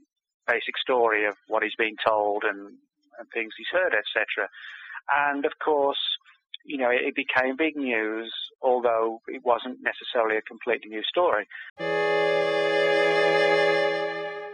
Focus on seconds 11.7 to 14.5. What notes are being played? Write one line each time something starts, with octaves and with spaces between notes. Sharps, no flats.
E3 G#4 C#5 D5